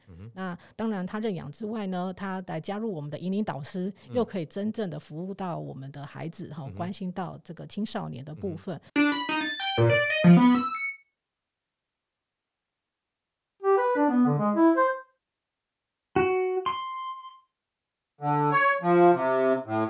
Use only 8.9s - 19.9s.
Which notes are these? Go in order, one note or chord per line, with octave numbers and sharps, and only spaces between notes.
D4
B5
D#4
A6
G5
A#2
D5
D#5
F3
B3
E6
C#7
G4
B4
D4
B3
D3
G#3
E4
C5
F#4
C6
D3
C#5
F3
C3
A2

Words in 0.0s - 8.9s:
嗯、那当然，他认养之外呢，他来加入我们的引领导师，嗯、又可以真正的服务到我们的孩子哈、嗯，关心到这个青少年的部分。